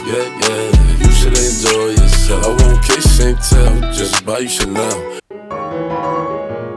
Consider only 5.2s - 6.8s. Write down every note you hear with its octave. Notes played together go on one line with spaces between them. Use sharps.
G#3
D#2 C#5 C#6
E3
D#2 B4 B5
C#5 C#6
E3
C#5 C#6
G#3
A#2